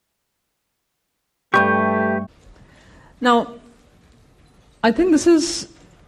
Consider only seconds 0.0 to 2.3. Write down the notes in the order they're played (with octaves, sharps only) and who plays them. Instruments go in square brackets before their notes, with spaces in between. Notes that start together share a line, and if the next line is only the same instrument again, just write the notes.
[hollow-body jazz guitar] C2 G2 [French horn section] A3 [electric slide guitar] G4 B4 [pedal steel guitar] C#6 G6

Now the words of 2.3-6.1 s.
Now, I think this is